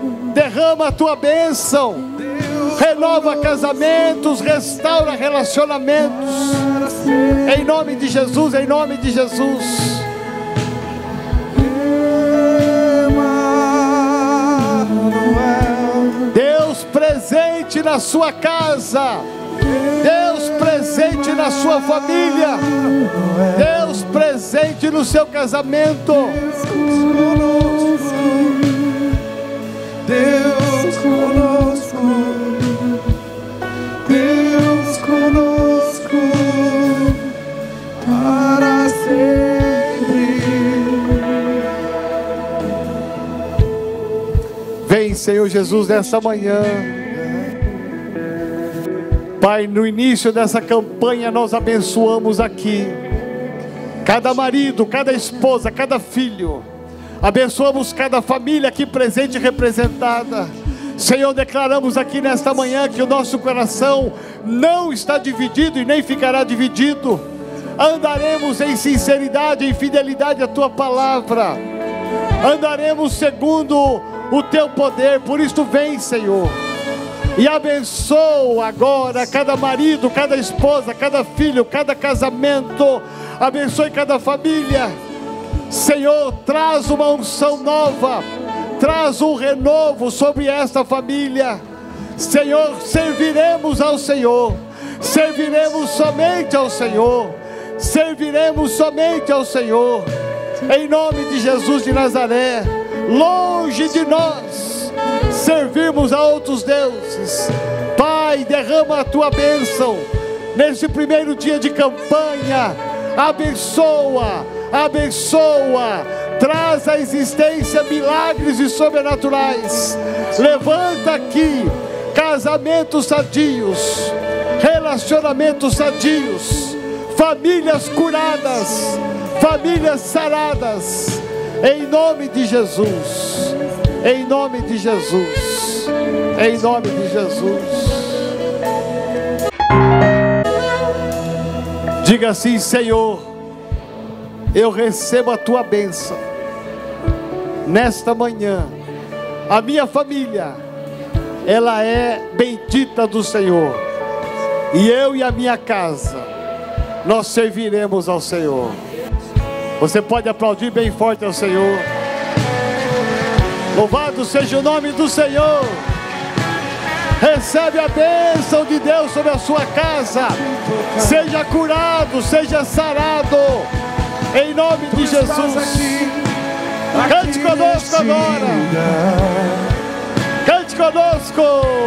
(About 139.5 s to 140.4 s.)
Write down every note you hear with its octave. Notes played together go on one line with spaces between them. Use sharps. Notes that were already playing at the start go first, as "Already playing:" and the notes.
G#5
C2 C3 G3 C6
G#5
F5
C2 C3 G3 D#5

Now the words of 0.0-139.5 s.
derrama a tua bênção. Renova casamentos, restaura relacionamentos. Em nome de Jesus, em nome de Jesus. Presente na sua casa. Deus presente na sua família. Deus presente no seu casamento. Deus conosco. Deus conosco. Para sempre. Vem, Senhor Jesus, nessa manhã. Pai, no início dessa campanha nós abençoamos aqui cada marido, cada esposa, cada filho. Abençoamos cada família aqui presente e representada. Senhor, declaramos aqui nesta manhã que o nosso coração não está dividido e nem ficará dividido. Andaremos em sinceridade e fidelidade à tua palavra. Andaremos segundo o teu poder. Por isso vem, Senhor e abençoa agora cada marido, cada esposa, cada filho, cada casamento. Abençoe cada família. Senhor, traz uma unção nova, traz um renovo sobre esta família. Senhor, serviremos ao Senhor, serviremos somente ao Senhor, serviremos somente ao Senhor, em nome de Jesus de Nazaré, longe de nós servirmos a outros deuses. Pai, derrama a tua bênção neste primeiro dia de campanha. Abençoa, abençoa, traz à existência milagres e sobrenaturais. Levanta aqui casamentos sadios, relacionamentos sadios, famílias curadas, famílias saradas, em nome de Jesus. Em nome de Jesus. Em nome de Jesus.